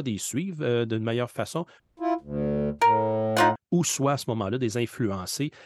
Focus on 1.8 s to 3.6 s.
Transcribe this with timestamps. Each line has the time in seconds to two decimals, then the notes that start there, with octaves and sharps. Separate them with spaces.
2.00 E4 F4
2.21 D2
2.81 A2 A#4
3.37 D#4 F4 F#5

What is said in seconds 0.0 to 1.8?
d'y suivre euh, d'une meilleure façon